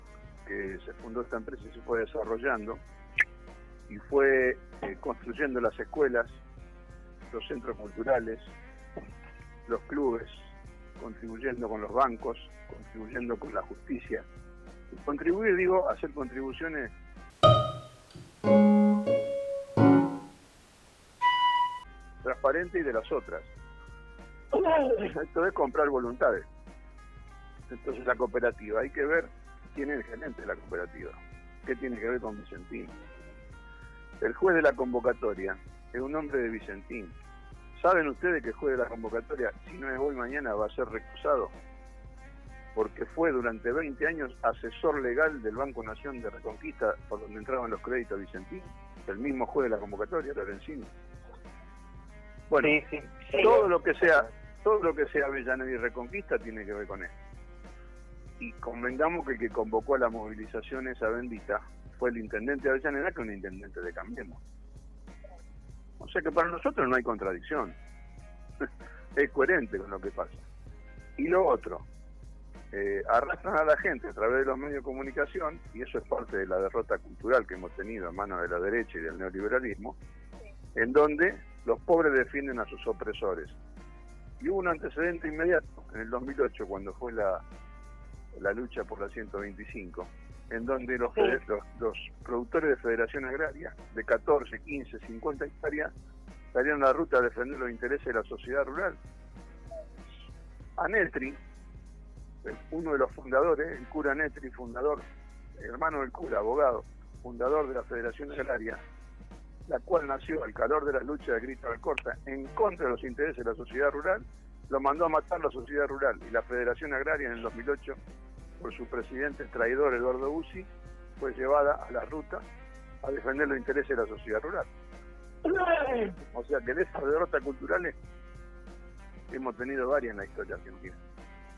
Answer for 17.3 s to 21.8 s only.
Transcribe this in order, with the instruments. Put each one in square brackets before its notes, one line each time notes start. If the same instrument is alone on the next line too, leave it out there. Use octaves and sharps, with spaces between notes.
[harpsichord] D#5
[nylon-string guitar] G#3 C#5
C#5
D3 E3 F#3 G3 C#4
[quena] B5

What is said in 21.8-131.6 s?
transparentes y de las otras. Esto es comprar voluntades. Entonces la cooperativa, hay que ver quién es el gerente de la cooperativa, qué tiene que ver con Vicentín. El juez de la convocatoria es un hombre de Vicentín. ¿Saben ustedes que el juez de la convocatoria, si no es hoy, mañana va a ser recusado? Porque fue durante 20 años asesor legal del Banco Nación de Reconquista, por donde entraban los créditos Vicentín, el mismo juez de la convocatoria, Lorenzini. Bueno, todo lo que sea, todo lo que sea Avellaneda y Reconquista tiene que ver con esto y convengamos que el que convocó a la movilización esa bendita fue el intendente de Avellaneda que un intendente de Cambiemos. O sea que para nosotros no hay contradicción. es coherente con lo que pasa. Y lo otro, eh, arrastran a la gente a través de los medios de comunicación, y eso es parte de la derrota cultural que hemos tenido a manos de la derecha y del neoliberalismo, en donde los pobres defienden a sus opresores. Y hubo un antecedente inmediato, en el 2008, cuando fue la, la lucha por la 125, en donde los, los, productores de Federación Agraria, de 14, 15, 50 hectáreas, salieron a la ruta a defender los intereses de la sociedad rural. Anetri, uno de los fundadores, el cura Anetri, fundador, hermano del cura, abogado, fundador de la Federación Agraria, la cual nació al calor de la lucha de Grito Alcorta en contra de los intereses de la sociedad rural, lo mandó a matar la sociedad rural y la Federación Agraria en el 2008 por su presidente traidor Eduardo Bussi, fue llevada a la ruta a defender los intereses de la sociedad rural. O sea que de esas derrotas culturales hemos tenido varias en la historia argentina.